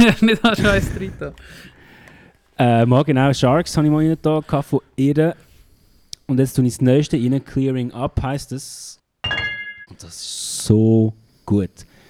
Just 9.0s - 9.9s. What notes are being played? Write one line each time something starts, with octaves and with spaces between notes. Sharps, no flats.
F7
G#6
C7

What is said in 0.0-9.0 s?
du nicht auch schon eins drin? Äh, mal genau, Sharks habe ich mal rein getan von ihr. Und jetzt tue ich das Neueste rein, Clearing Up heisst es.